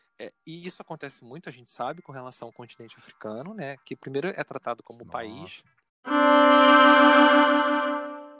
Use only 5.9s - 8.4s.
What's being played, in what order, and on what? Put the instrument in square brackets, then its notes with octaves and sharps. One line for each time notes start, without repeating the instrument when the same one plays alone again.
[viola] C4 D4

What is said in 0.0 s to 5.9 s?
É, e isso acontece muito, a gente sabe, com relação ao continente africano, né? Que primeiro é tratado como Nossa. país,